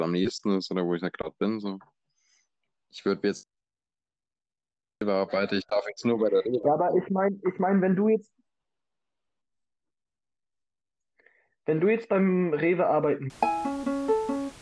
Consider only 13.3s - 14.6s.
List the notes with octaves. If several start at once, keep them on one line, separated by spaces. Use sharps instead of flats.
E4 G#5
C#4
C#4
A4
C#4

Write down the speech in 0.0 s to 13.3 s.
am nächsten ist oder wo ich ja gerade bin. So. Ich würde jetzt ich darf jetzt nur bei der Rewe. Ja, aber ich meine, ich mein, wenn du jetzt, wenn du jetzt beim Rewe arbeiten